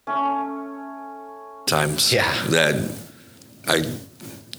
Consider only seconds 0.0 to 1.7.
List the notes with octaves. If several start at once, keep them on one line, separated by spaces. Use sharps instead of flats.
A3 C#4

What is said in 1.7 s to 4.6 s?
times Yeah. that I